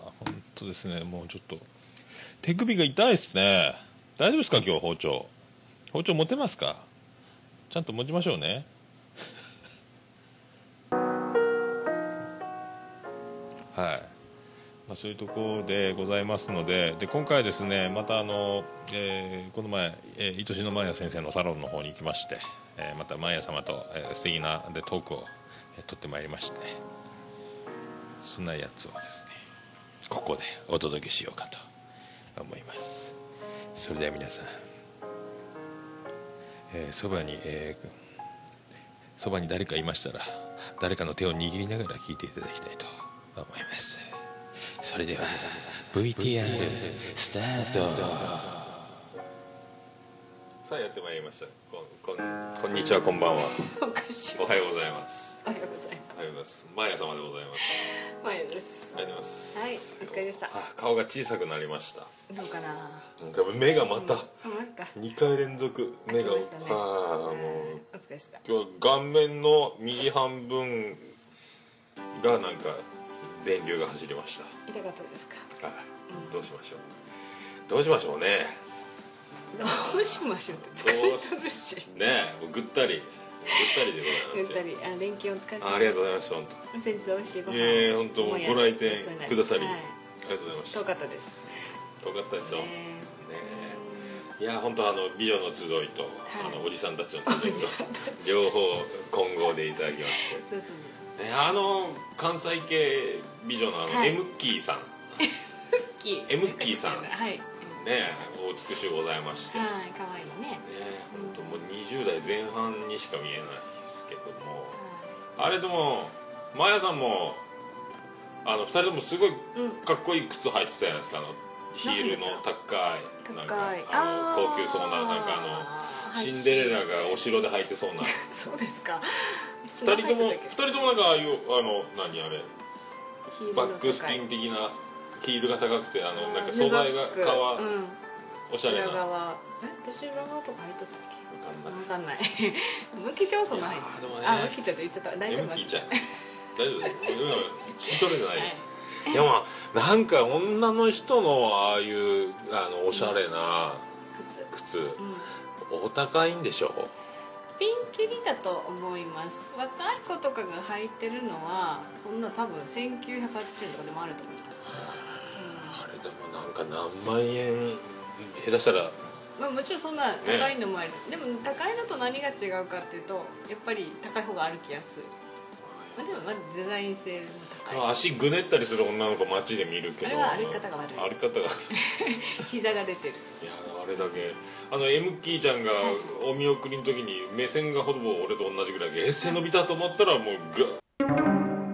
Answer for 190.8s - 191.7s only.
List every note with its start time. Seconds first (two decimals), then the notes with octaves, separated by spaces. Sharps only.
191.00 C#4
191.09 D3
191.17 D#4
191.26 G3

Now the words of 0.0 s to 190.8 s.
本当ですね。もうちょっと。手首が痛いですね。大丈夫ですか？今日包丁。包丁持てますか？ちゃんと持ちましょうね。はい、まあ、そういうところでございますのでで今回ですねまたあの、えーこの前、えー、愛しのマーヤ先生のサロンの方に行きまして、えーまたマーヤ様と、えー素敵なでトークを、えー取ってまいりましてそんなやつをですねここでお届けしようかと思います。それでは皆さんえー、にえーそばに誰かいましたら誰かの手を握りながら聞いていただきたいと思います。それでは VTR スタート。さあやってまいりました。こんこんこんにちはこんばんは。おかしい。おはようございます。おはようございまおはようございます。マヤ様でございます。すマヤです。ありがとうございます。はいお疲れでした。あ顔が小さくなりました。どうかな？なんか目がまたあまた。2回連続目がね。ああもう。お疲れでした。今日は顔面の右半分がなんか電流が走りました。痛かったですか？はい。どうしましょう？どうしましょうね。どうしましょうって疲れとるし。ねえもうぐったり。ぐったりでございますよ。たり。あ連休お疲れ様あありがとうございました本当。先日美味しいご飯いえいえ本当ご来店くださり、はい。ありがとうございました。遠かったです。遠かったですよねねえ。いや本当あの美女の集いと、はい。あのおじさんたちの集いとち。両方混合でいただきまして。そうそう。ねあの関西系美女のあの、はい。エムッキーさん。エムッキー。さん。はい。ねお美しゅうございまして。ねはい可愛いね。本当もう20代前半にしか見えないで すけども。あれでもマヤさんも あの2人ともすごい かっこいい靴履いてたじゃないですか。あのヒールの高いなんかあの高級そうななんかあのはい。シンデレラがお城で履いてそうな。そうですか。2人とも二人ともなんかああいうあの何あれ？バックスキン的なヒールが高くてあのなんか素材が革、うん。おしゃれな。裏側。え私裏側とか入っとったっけ？わかんない。わかんないムキ長その入っい。やーでもね。あムキ長って言っちゃった。大丈夫？エムキーちゃん。大丈夫？今聞き取れてない、はい。いやまあなんか女の人のああいうあのおしゃれな靴。靴、うんお高いんでしょ？ピンキリだと思います。若い子とかが履いてるのはそんな多分1980円とかでもあると思います、あれでもなんか何万円 下手したらまあ、もちろんそんな高いのもある、でも高いのと何が違うかっていうとやっぱり高い方が歩きやすい、まあ、でもまずデザイン性も高い。足ぐねったりする女の子街で見るけど。あれは歩き方が悪い。歩き方が膝が出てる。いやあれだけ。あの M キーちゃんが お見送りの時に目線がほぼ俺と同じぐらいでえ背伸びたと思ったらもうガッ。